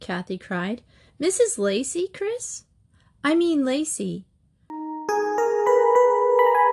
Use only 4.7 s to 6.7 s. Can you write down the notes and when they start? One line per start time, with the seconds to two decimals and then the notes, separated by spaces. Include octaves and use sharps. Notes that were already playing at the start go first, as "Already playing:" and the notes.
Already playing: D#4 A#5
5.09 G#4 G#5
5.38 A#4 A#5
5.66 B4 B5
5.95 B4 B5
6.39 B5
6.46 A#5
6.55 G#5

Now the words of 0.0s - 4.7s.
Cathy cried. Mrs. Lacey, Chris? I mean Lacey.